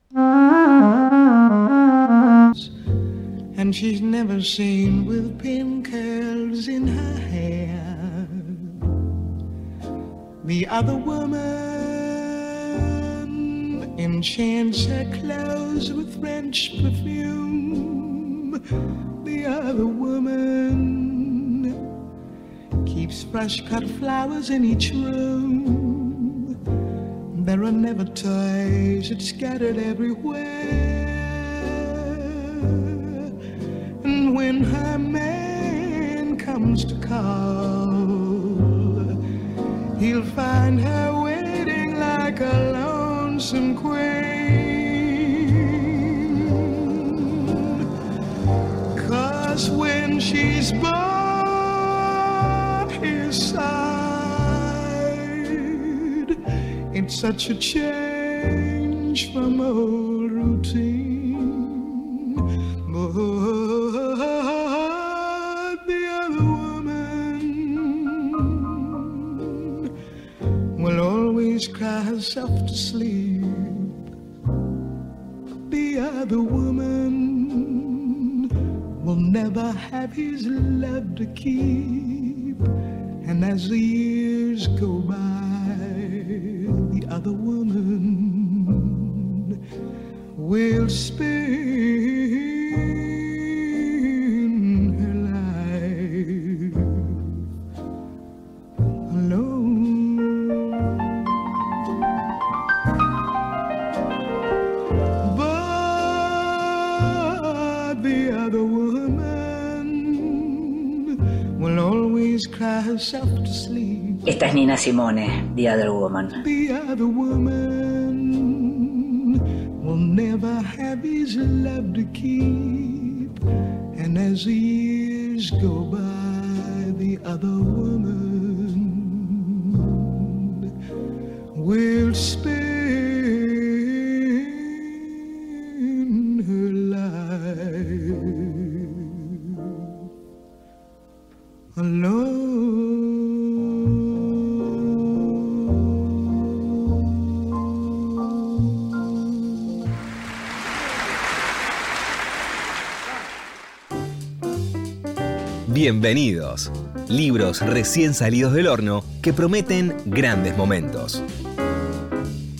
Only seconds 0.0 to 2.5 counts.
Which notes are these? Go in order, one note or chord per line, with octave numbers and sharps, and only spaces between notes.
C4
C#4
E4
C#4
G#3
C4
C#4
A#3
G#3
C#4
C4
A#3
C4
A#3